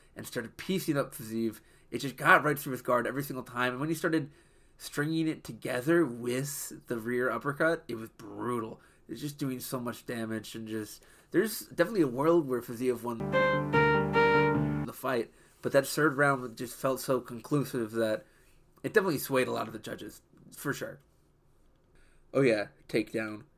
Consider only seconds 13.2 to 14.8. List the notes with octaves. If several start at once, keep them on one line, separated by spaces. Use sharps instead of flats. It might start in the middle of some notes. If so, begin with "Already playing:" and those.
Already playing: D2 D3 G3
D4 C5
D3
D2 A#4
G3
D4 A#4
D3
D2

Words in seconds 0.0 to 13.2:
and started piecing up Fiziev. It just got right through his guard every single time. And when he started stringing it together with the rear uppercut, it was brutal. It's just doing so much damage and just there's definitely a world where Fiziev won